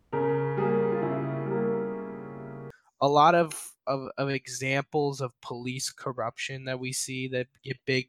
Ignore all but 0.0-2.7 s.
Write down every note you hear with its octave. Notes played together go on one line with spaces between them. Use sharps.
C#3 A#4
G3 A#3 G#4
F4
C#3 E4
G3 A#3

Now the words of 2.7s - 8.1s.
a lot of, of of examples of police corruption that we see that get big